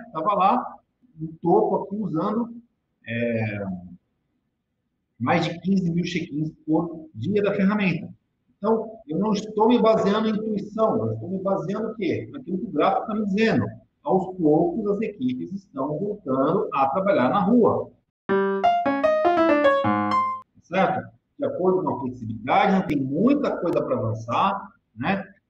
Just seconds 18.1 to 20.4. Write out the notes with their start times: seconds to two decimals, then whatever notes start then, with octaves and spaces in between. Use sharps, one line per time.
18.29 G3
18.64 F5
18.86 C#4
19.04 D#5
19.25 F4
19.37 E4
19.49 D4
19.64 C#5
19.84 G#2
20.11 C6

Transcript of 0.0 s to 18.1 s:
Estava lá no topo aqui usando é, mais de 15 mil check-ins por dia da ferramenta. Então, eu não estou me baseando em intuição, eu estou me baseando o quê? Naquilo que o gráfico está me dizendo. Aos poucos, as equipes estão voltando a trabalhar na rua,